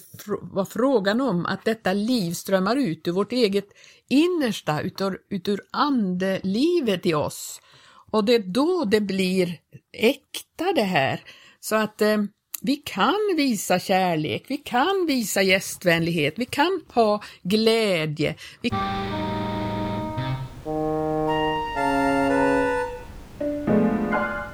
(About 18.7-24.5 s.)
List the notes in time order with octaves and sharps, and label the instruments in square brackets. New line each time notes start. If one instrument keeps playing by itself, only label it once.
[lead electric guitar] A2 G3 [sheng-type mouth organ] G4
[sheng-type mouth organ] D#4
[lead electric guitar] C3
[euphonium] D#3
[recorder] A#5
[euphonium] C#3 [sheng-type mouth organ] F5 A5
[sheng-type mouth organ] B4 A5
[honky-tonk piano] D4
F3 G#3 A3 B3 D4
D5 G#5 C6 F6 F#6 C7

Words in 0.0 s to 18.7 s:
fr vara frågan om att detta liv strömmar ut ur vårt eget innersta, ut ur, ut ur andelivet i oss. Och det är då det blir äkta det här. Så att eh, vi kan visa kärlek, vi kan visa gästvänlighet, vi kan ha glädje, vi